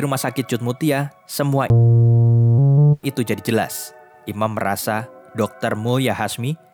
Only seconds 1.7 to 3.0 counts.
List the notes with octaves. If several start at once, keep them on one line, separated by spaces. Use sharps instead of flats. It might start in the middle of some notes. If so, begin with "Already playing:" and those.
Already playing: A#2
C#3
D3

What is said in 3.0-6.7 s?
itu jadi jelas. Imam merasa Dr. Mulya Hasmi,